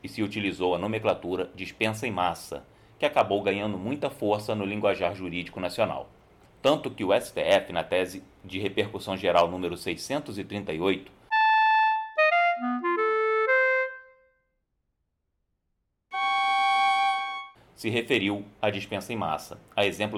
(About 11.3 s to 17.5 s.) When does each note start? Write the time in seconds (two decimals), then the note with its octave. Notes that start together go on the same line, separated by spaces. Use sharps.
11.32 A5
12.18 D#5
12.31 F5
12.59 B3
12.83 F4
12.97 A4
13.48 C5
16.14 G5 C#6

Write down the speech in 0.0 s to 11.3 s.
e se utilizou a nomenclatura dispensa em massa, que acabou ganhando muita força no linguajar jurídico nacional. Tanto que o STF, na tese de repercussão geral número 638,